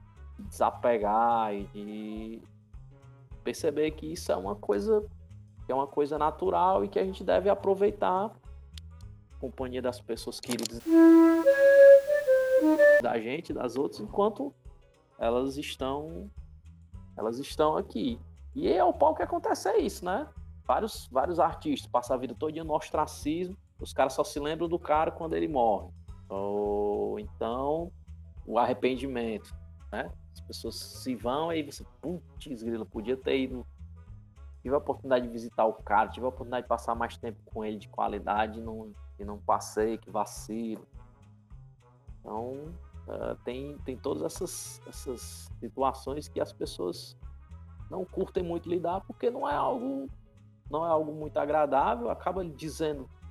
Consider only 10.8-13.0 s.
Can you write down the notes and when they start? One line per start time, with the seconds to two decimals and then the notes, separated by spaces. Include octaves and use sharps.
10.87 E4
11.45 C#5
12.07 D5
12.26 C5
12.61 D#4
12.76 D5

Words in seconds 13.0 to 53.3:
da gente, das outras, enquanto elas estão elas estão aqui. E é o pau que acontece é isso, né? Vários, vários artistas passam a vida toda no ostracismo, os caras só se lembram do cara quando ele morre. Ou então o arrependimento, né? As pessoas se vão e você, putz, grilo, podia ter ido. Tive a oportunidade de visitar o cara, tive a oportunidade de passar mais tempo com ele de qualidade e não, e não passei, que vacilo. Então, uh, tem, tem todas essas, essas situações que as pessoas não curtem muito lidar porque não é algo não é algo muito agradável, acaba dizendo